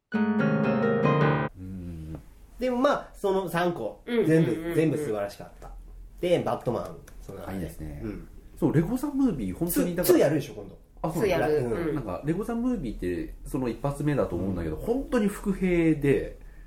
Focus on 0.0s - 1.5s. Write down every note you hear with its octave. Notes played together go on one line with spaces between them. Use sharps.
G#2 A3 F#6
C3 D#3 C#4 F6
D#2 C3 D#5 E6 F6
A#4
F2 D3 C4 E4 D#5 C6
D2 A2 C3 F#6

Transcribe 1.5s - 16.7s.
うん でもまあ、その3個、うん全部、うんうんうん全部素晴らしかった。で、バットマン、その中あいいですねうん。そうレゴザムービー本当にだ2、からやるでしょ、今度。あそう2やる。うんうんなんか、レゴザムービーって、その一発目だと思うんだけど、本当に伏兵で、